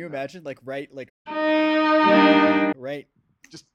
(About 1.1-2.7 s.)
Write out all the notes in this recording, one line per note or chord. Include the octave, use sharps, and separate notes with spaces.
D#4
G3 A#3 D4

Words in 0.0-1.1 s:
wouldn't know. imagine? Like right, like